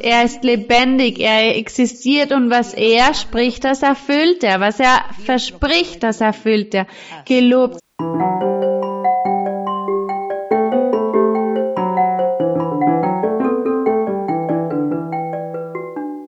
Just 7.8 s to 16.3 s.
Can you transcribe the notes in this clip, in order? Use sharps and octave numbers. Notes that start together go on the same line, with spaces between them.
E3 B5
E3
F#3 F#5
G3 C5
C5
B5
F#5
G3 G5
D5
C6
G4
G5
D5
A3 G5
B3 C5
A3 B5
A3 G4
G5
C5
F#3 B5
F#5
C5
E3 C5
E3 B5
D3
F#5
E3
F#3 G5
A3 D5
C4
B3 A4
C4 A4
A3 G5
G3 D5
E3 G5
E3 D5
D3 B4
E3 B4
G5
D5
B4
F#4
D4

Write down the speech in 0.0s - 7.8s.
er ist lebendig, er existiert und was er spricht, das erfüllt er, was er verspricht, das erfüllt er. Gelobt